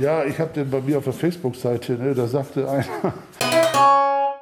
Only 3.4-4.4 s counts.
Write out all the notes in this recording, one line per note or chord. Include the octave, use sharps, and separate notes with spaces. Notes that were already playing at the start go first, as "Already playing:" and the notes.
B3
E4
D#4
C#4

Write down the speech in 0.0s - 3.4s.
Ja, ich habe den bei mir auf der Facebook-Seite. Ne, da sagte einer,